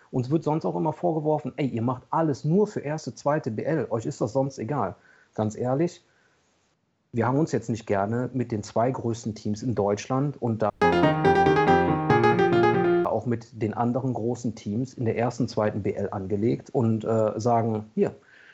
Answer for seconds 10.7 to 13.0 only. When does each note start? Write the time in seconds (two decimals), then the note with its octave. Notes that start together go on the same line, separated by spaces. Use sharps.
10.81 F2 G#4
10.92 F4
11.03 D#3 D#4
11.24 F2 G4
11.35 G4
11.46 D#3 G4
11.56 G#4
11.67 F2 G4
11.88 D#3
12.10 A#2 G#4
12.23 G#4
12.32 F3
12.39 G4
12.52 A#2 F4
12.63 G#4
12.73 F3 G4
12.84 F4